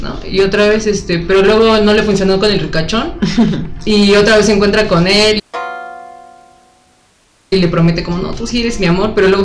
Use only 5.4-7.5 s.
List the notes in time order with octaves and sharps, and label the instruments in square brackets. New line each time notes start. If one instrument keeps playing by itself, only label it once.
[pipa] F#3 B3 F4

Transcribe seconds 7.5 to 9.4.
y le promete como, no, tú sí eres mi amor, pero luego